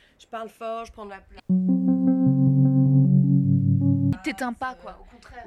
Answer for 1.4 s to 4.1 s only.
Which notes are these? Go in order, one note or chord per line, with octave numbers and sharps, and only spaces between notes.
F#3
C4
C4
C4
C#3
C#3
C4
C#3
F#3
C#4
G#2
G#2
C#4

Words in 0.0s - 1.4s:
je parle fort, je prends de la place.